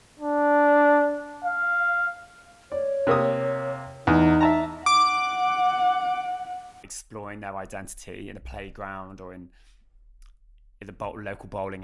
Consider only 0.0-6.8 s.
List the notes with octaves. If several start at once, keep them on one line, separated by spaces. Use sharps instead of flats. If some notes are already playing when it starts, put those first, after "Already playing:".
D4
F5
C#5 D5
C3 A#3 D#6
E2 D#4
E5 A5 A#5
F#5 D6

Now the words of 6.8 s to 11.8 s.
exploring their identity in a playground or in in the bowl, local bowling